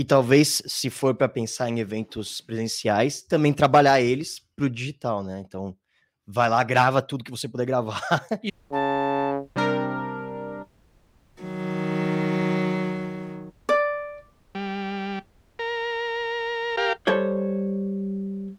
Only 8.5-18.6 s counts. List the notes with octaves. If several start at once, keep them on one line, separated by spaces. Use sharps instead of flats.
C#3 A5
C3 G3 D4 A#4
D#3 F#3
D5
G3
A#4
G4 A#4 F5
G3 A4 C5 C#5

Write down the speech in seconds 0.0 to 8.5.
talvez, se for para pensar em eventos presenciais, também trabalhar eles para o digital, né? Então, vai lá, grava tudo que você puder gravar. E